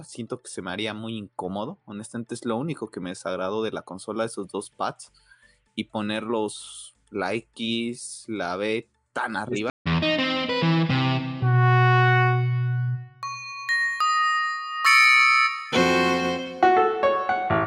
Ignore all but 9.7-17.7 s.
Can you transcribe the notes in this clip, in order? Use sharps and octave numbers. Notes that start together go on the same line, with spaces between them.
E2
D#4
C4
B4
E3
C3
B2 F#4
C#6
A#6
D#6
C#6 E6 A6 C#7 D7
F2 F#4 C5
F#4
A4
C#5
F#5
A1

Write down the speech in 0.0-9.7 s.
Siento que se me haría muy incómodo. Honestamente es lo único que me desagradó de la consola, esos dos pads. Y poner los la X, la B tan arriba.